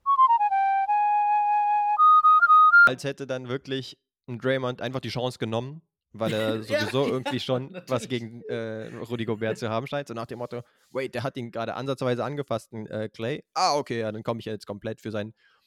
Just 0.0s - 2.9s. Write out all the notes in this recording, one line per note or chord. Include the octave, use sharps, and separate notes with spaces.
C#6
C6
A#5
G#5
G5
G#5
D#6
D#6
F6
D#6
F6